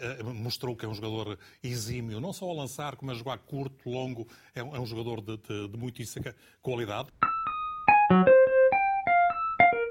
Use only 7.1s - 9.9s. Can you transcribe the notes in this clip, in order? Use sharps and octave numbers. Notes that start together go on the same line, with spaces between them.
E6
D#6
G#5
F#3
C5
C5
G5
F5
E6
F5
A#4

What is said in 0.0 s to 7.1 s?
mostrou que é um jogador exímio, não só a lançar, como a jogar curto, longo. É, é um jogador de, de, de muitíssima qualidade.